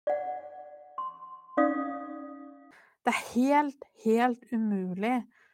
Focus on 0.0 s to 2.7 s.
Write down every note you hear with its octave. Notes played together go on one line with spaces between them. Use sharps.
D5 F#5
C6
C#4 D#4 D5 F5 D#6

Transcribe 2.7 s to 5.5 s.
det er helt, helt umulig